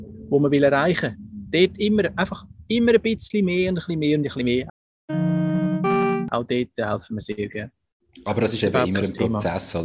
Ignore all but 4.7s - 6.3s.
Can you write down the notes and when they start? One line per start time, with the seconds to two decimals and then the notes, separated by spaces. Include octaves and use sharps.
5.09 D3 F3 D#4
5.50 F#3
5.84 A#3 G4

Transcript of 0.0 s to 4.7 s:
wo man will erreichen will. Dort immer, einfach immer ein bisschen mehr und ein bisschen mehr und ein bisschen mehr.